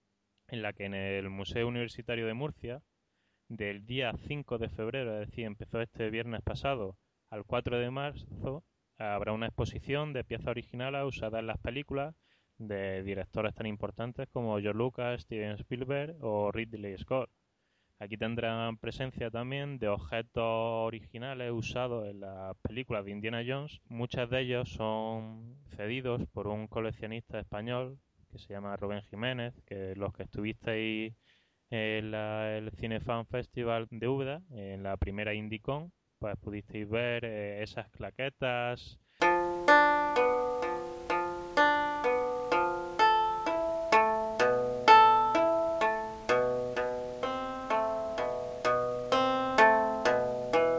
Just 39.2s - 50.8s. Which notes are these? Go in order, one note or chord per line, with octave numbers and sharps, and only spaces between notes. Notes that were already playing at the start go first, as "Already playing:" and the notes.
F3
D4
B3
F3
F3
D4
B3
F3
A4
E4
A3
B2
A4
E4
A3
B2
B2
C4
A3
B2
B2
C4
A3
B2
E3